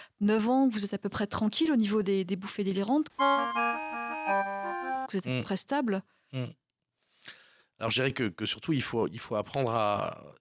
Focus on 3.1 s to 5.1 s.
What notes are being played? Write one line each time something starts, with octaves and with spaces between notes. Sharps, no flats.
C#4 C6
A#3
A#3 G#5
D#4
A#3
D#4
G3 G5
G3
F4
C4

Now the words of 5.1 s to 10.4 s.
que vous êtes à peu Mm. près stable. Alors je dirais que, que surtout il faut, il faut apprendre à...